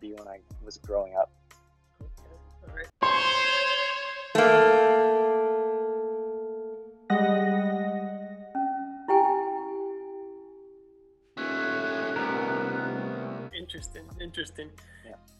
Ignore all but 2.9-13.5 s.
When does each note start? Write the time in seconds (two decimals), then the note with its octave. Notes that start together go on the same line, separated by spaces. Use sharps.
3.03 C5 C#5 C6
4.35 A3 A#3
7.10 G3 G#3 D#5 F#5 A#6
8.55 C#4
9.08 E4 G4 G5 G#5
11.37 D#1 A3 C#4 F#6
12.16 C2 A3 B3 A#4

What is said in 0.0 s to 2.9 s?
be when I was growing up. Right,